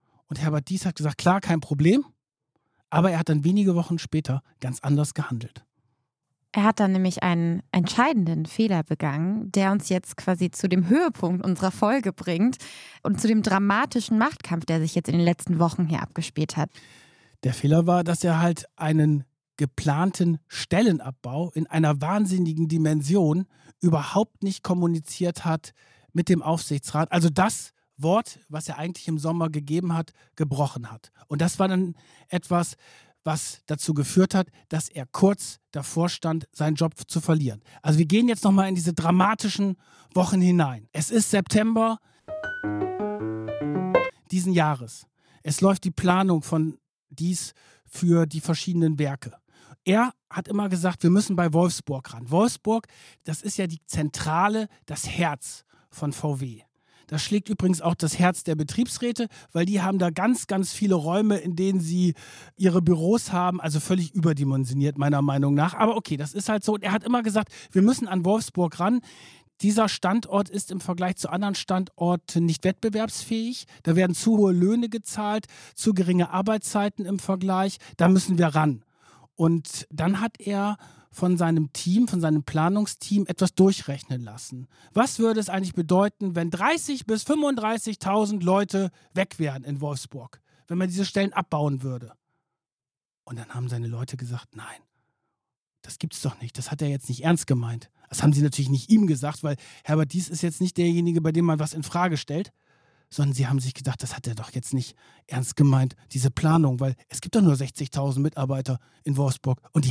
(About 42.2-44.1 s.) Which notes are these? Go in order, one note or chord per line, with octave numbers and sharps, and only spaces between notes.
D#5
F#6
G#2
F#4
G#3
A2
D5
D3
F#3
C5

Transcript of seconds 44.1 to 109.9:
diesen Jahres. Es läuft die Planung von dies für die verschiedenen Werke. Er hat immer gesagt, wir müssen bei Wolfsburg ran. Wolfsburg, das ist ja die Zentrale, das Herz von VW. Das schlägt übrigens auch das Herz der Betriebsräte, weil die haben da ganz, ganz viele Räume, in denen sie ihre Büros haben, also völlig überdimensioniert meiner Meinung nach. Aber okay, das ist halt so. Und er hat immer gesagt, wir müssen an Wolfsburg ran. Dieser Standort ist im Vergleich zu anderen Standorten nicht wettbewerbsfähig. Da werden zu hohe Löhne gezahlt, zu geringe Arbeitszeiten im Vergleich. Da müssen wir ran. Und dann hat er von seinem Team, von seinem Planungsteam etwas durchrechnen lassen. Was würde es eigentlich bedeuten, wenn 30 bis 35.000 Leute weg wären in Wolfsburg, wenn man diese Stellen abbauen würde? Und dann haben seine Leute gesagt, nein, das gibt's doch nicht. Das hat er jetzt nicht ernst gemeint. Das haben sie natürlich nicht ihm gesagt, weil Herbert Dies ist jetzt nicht derjenige, bei dem man was in Frage stellt, sondern sie haben sich gedacht, das hat er doch jetzt nicht ernst gemeint, diese Planung, weil es gibt doch nur 60.000 Mitarbeiter in Wolfsburg und die